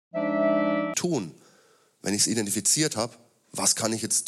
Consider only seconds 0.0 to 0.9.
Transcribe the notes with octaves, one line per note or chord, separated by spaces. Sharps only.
F3 G#3 D4 D#4 D5 E5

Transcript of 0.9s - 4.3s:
tun? Wenn ich es identifiziert habe, was kann ich jetzt